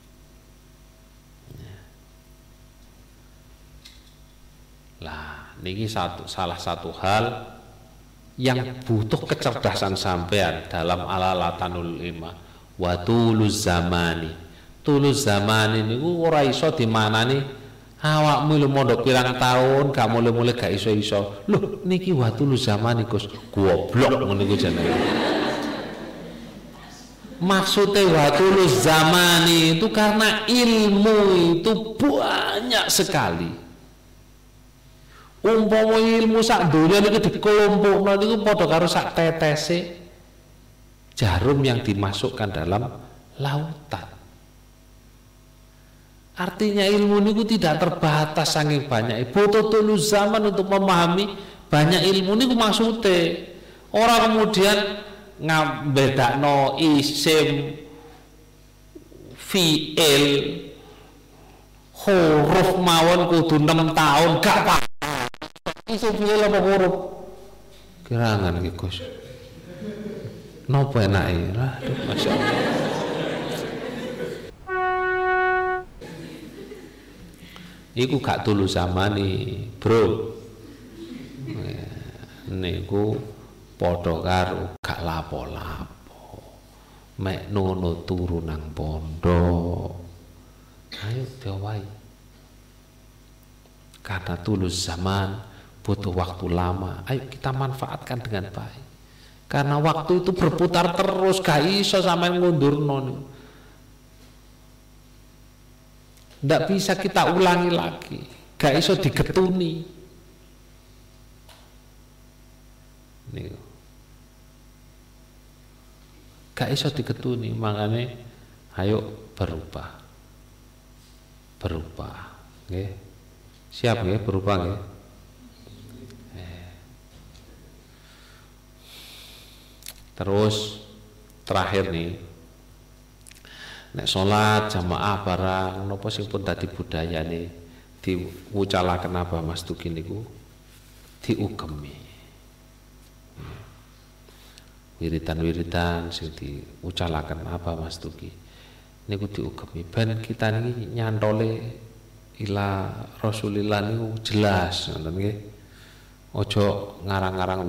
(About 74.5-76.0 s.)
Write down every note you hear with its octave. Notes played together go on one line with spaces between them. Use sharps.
F#4